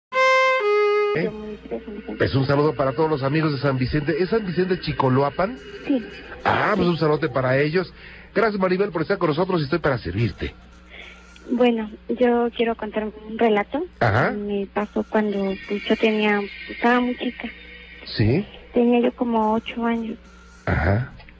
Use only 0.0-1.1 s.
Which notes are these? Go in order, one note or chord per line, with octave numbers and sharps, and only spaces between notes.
C5
G#4